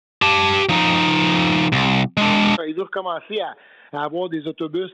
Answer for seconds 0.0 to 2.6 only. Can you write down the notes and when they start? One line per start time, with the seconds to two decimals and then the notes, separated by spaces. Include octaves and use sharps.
0.22 G4 A5
0.69 F3 D#4
1.73 C2
2.17 G#3 D4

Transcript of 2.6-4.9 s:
il veut recommencer à, à avoir des autobus